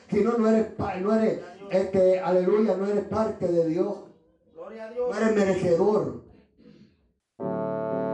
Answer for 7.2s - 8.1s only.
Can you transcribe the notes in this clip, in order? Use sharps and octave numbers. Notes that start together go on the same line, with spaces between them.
A2 D3 F#3 C4 G4
D3 F#3 C4 G4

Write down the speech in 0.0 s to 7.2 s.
Si no, no eres, no eres, este, aleluya, no eres parte de Dios. Gloria a Dios. No eres merecedor